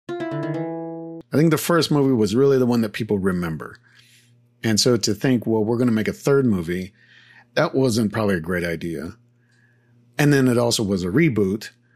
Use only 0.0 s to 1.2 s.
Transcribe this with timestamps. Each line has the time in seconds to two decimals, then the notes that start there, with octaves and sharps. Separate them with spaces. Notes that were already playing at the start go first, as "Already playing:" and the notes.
0.09 F4
0.20 E4
0.31 D3
0.43 D#3
0.54 E3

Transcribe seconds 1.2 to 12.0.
I think the first movie was really the one that people remember. And so to think, well, we're going to make a third movie, that wasn't probably a great idea. And then it also was a reboot,